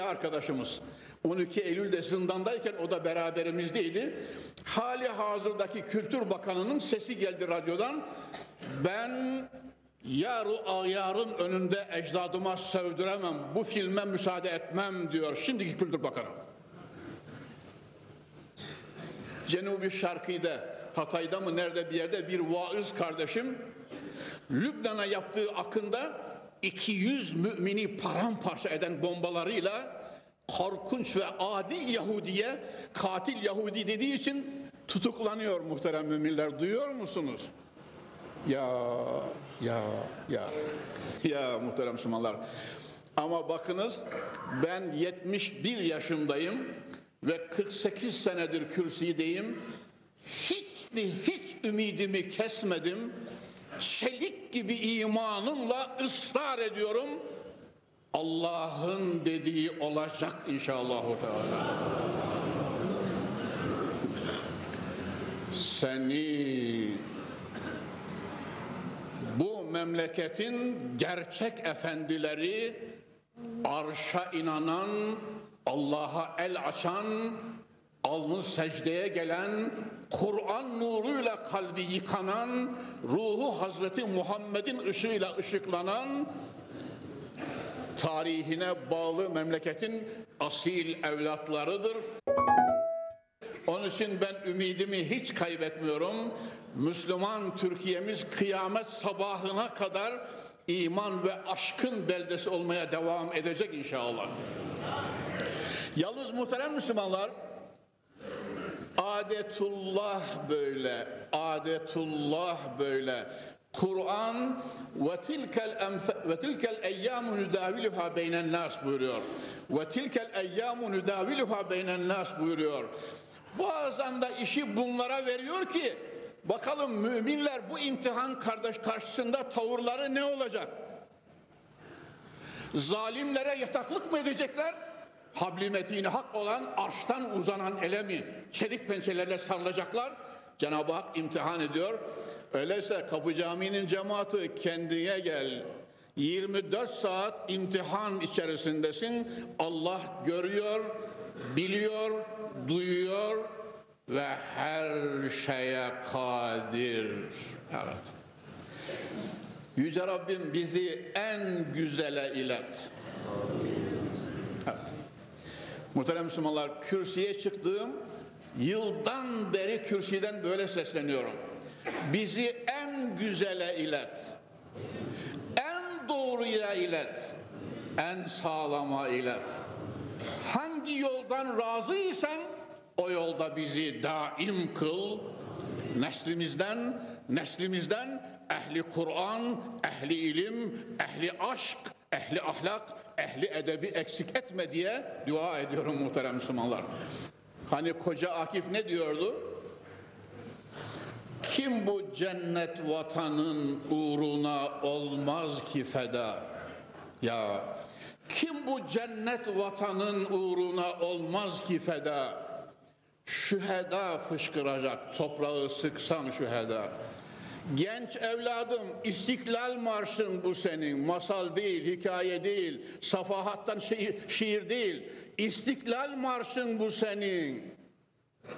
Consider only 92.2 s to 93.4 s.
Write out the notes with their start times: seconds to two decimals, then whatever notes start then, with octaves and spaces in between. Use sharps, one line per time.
92.27 C#5
92.37 C#6
92.47 G#5
92.57 F#5
92.68 E5